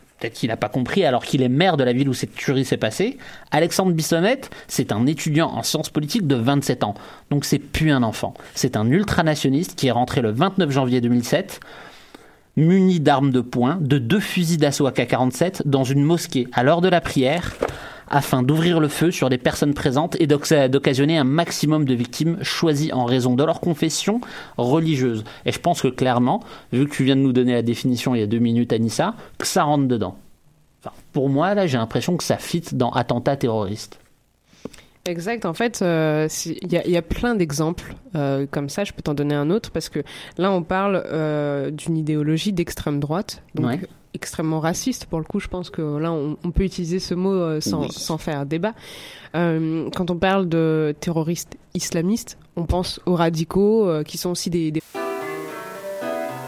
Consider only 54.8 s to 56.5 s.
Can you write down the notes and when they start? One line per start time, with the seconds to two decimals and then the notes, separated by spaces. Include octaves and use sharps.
54.95 B3 E4 G4
55.21 D#3
55.48 F#3 A3
55.75 G3
56.01 B3 E4 G#4
56.29 C3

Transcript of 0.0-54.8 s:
peut-être qu'il n'a pas compris, alors qu'il est maire de la ville où cette tuerie s'est passée, Alexandre Bissonnette, c'est un étudiant en sciences politiques de 27 ans. Donc, c'est plus un enfant. C'est un ultranationaliste qui est rentré le 29 janvier 2007 muni d'armes de poing, de deux fusils d'assaut AK-47 dans une mosquée à l'heure de la prière afin d'ouvrir le feu sur les personnes présentes et d'oc- d'occasionner un maximum de victimes choisies en raison de leur confession religieuse. Et je pense que clairement, vu que tu viens de nous donner la définition il y a deux minutes, Anissa, que ça rentre dedans. Pour moi, là, j'ai l'impression que ça fit dans attentat terroriste. Exact. En fait, euh, il y, a, il y a plein d'exemples euh, comme ça. Je peux t'en donner un autre parce que là, on parle euh, d'une idéologie d'extrême droite, donc Ouais. extrêmement raciste. Pour le coup, je pense que là, on, on peut utiliser ce mot sans, Oui. sans faire débat. Quand on parle de terroristes islamistes, on pense aux radicaux euh, qui sont aussi des,